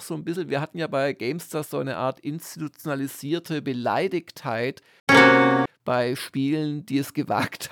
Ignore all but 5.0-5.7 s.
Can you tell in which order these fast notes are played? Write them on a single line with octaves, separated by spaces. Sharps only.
C#4 C3 A#3 F#4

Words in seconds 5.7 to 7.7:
bei Spielen, die es gewagt